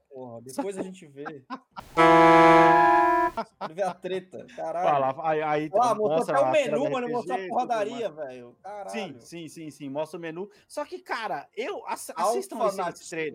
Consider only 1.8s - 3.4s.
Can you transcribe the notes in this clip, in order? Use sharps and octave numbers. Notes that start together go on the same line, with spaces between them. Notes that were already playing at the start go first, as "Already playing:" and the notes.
E3 E4 F4 G#5